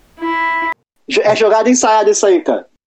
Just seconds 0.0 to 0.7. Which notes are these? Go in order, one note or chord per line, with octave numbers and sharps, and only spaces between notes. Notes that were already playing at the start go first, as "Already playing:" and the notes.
E4